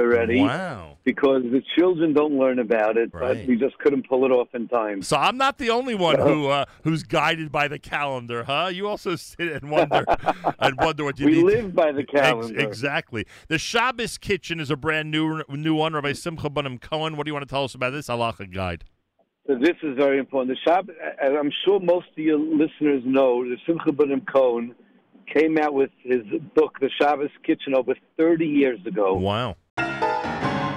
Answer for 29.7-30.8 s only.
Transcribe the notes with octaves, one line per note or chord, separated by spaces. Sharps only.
C#2 E4 F5 F6 A#6 E7
A4 B4 D#5 G#5 A5
A#1 D#2
G1 C2 G#2 D3 C#4 C6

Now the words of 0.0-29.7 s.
already. Wow. Because the children don't learn about it, Right. but we just couldn't pull it off in time. So I'm not the only one who uh, who's guided by the calendar, huh? You also sit and wonder and wonder what you do. We need. live by the Ex- calendar. exactly. The Shabbos Kitchen is a brand new new one. Rabbi Simcha Bunim Cohen. What do you want to tell us about this halacha guide? This is very important. The Shabbos, as I'm sure most of your listeners know, the Simcha Bunim Cohen came out with his book, The Shabbos Kitchen, over 30 years ago. Wow.